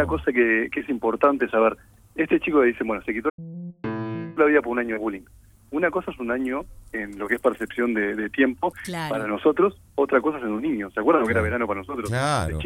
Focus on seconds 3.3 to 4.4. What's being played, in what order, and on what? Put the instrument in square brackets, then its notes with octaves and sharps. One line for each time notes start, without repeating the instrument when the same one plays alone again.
[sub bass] E3
F3
[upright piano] A2 [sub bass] C3
[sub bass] A#2
E3